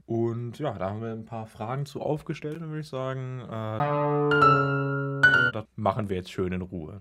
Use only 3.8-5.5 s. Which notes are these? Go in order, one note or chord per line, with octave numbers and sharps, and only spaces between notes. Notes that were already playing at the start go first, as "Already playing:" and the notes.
Already playing: D3 D#6
F6
C#3 E6
F#6
B2 F6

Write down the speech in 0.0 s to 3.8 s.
Und ja, da haben wir ein paar Fragen zu aufgestellt, dann würde ich sagen, äh,